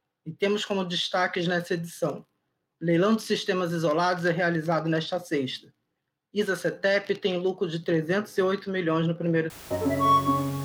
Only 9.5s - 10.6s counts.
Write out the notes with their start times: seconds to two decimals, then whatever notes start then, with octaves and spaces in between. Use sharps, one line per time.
9.70 F#2 F#3 D#5
9.80 A4
9.85 C#3 C#4 E5
9.99 C#6
10.27 C#3 C#4